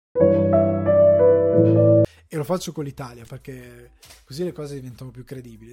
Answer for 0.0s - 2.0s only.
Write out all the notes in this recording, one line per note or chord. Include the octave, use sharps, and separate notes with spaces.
B4
G2 E3 C#5
E5
D5
B4
A2 E3 B4
D5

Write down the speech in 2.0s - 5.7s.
e lo faccio con l'Italia perché così le cose diventano più credibili.